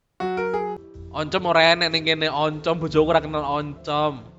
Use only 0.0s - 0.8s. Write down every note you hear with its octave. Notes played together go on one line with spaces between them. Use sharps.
F#3 F#4
A#4
G#4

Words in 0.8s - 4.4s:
oncom ora enek ning kene oncom bojoku ora kenal oncom